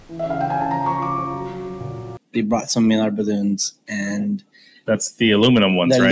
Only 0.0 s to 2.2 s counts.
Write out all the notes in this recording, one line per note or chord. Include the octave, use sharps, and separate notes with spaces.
E3
E5
C#3
F5
C#3 G5
G#5
C#3 A5
F3 A#5
F3 C#6
F3 D6
F3
F#3
F#3
F#3
A#2